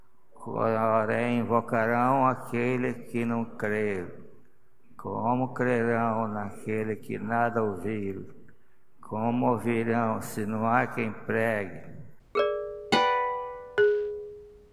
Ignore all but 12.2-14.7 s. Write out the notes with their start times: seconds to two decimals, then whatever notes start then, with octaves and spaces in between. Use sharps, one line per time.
12.35 G#4 A#4 D5
12.92 B4 D5 F#5 G5
13.78 G#4